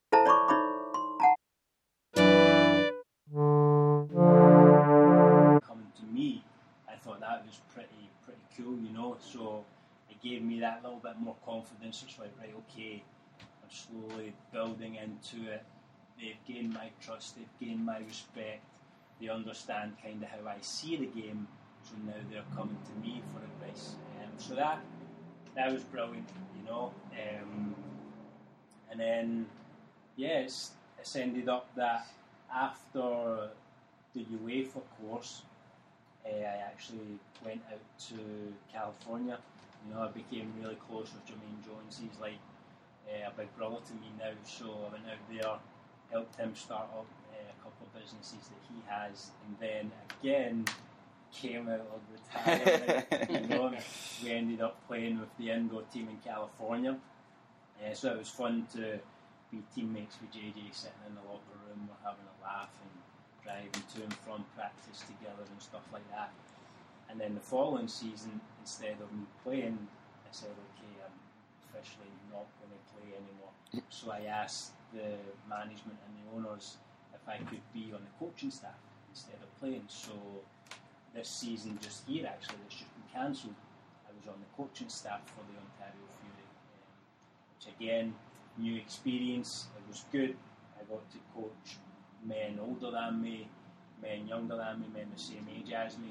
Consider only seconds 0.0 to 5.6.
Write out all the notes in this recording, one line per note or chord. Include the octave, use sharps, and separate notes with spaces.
E4 A4 C5 E5 A5 A#5
C#5 D5 B5 C#6 D6
D#4 C#5 E5 B5 D6
C6
F#5 A5 A#5
F#2 E3 D4 B4 D5
D3
D3 F3
F3